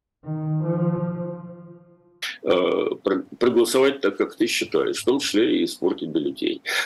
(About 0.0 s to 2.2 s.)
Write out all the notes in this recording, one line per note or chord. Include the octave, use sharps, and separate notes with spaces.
D#3
F3